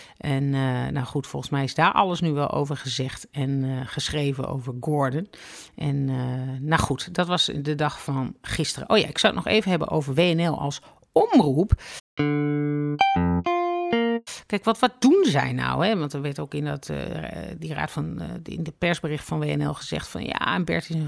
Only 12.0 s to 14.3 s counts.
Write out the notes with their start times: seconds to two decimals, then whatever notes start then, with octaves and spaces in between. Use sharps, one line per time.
12.19 D3
13.01 G5
13.16 F2
13.46 F4
13.93 A#3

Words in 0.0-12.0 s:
En nou goed, volgens mij is daar alles nu wel over gezegd en geschreven over Gordon. En nou goed, dat was de dag van gisteren. Oh ja, ik zou het nog even hebben over WNL als omroep.